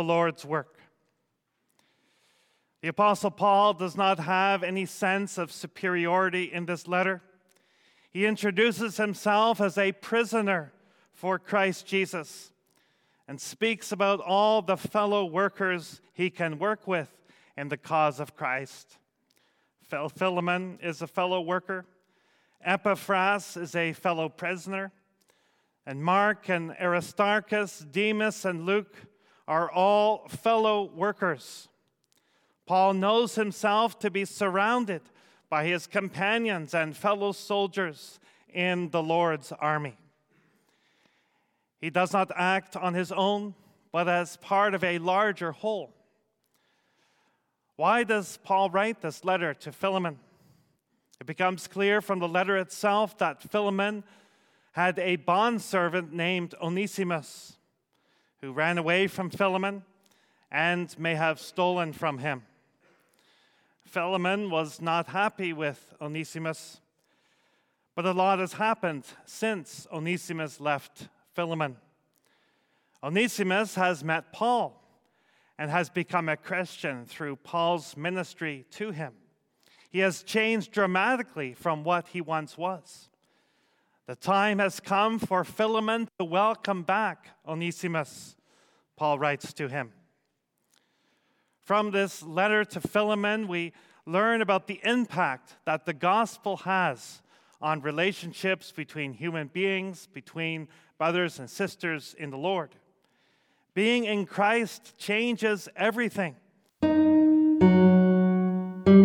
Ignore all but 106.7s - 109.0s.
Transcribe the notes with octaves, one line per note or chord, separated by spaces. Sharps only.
D#4
F#3
G3